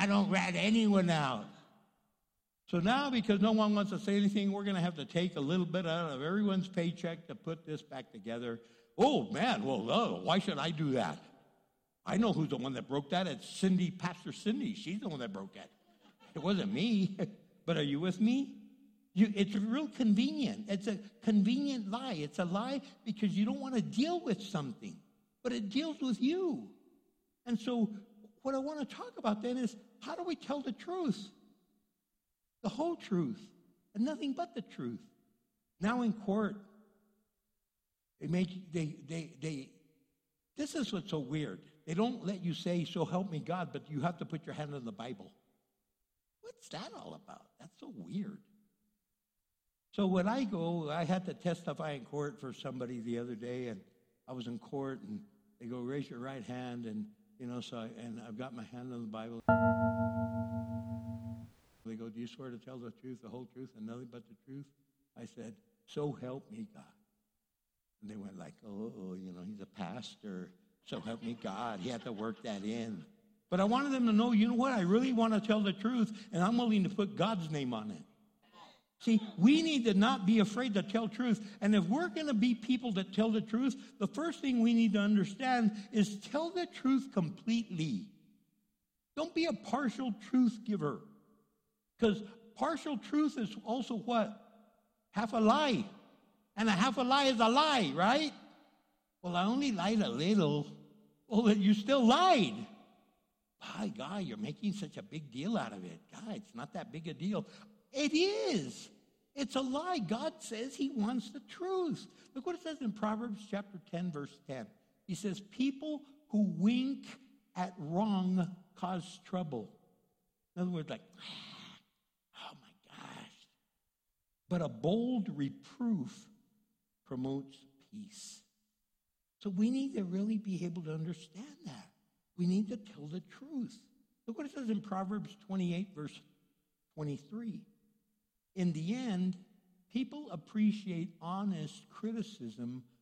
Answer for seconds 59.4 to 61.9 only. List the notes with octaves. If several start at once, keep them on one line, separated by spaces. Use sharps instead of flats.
F#2 A2 A#3 E5 A5 F6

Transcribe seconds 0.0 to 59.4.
I don't rat anyone out. So now, because no one wants to say anything, we're going to have to take a little bit out of everyone's paycheck to put this back together. Oh, man, well, oh, why should I do that? I know who's the one that broke that. It's Cindy, Pastor Cindy. She's the one that broke that. It wasn't me. But are you with me? You, it's real convenient. It's a convenient lie. It's a lie because you don't want to deal with something, but it deals with you. And so, what I want to talk about then is how do we tell the truth? The whole truth, and nothing but the truth. Now in court, they make they they they. This is what's so weird. They don't let you say, "So help me God," but you have to put your hand on the Bible. What's that all about? That's so weird. So when I go, I had to testify in court for somebody the other day, and I was in court, and they go, "Raise your right hand," and you know, so I, and I've got my hand on the Bible.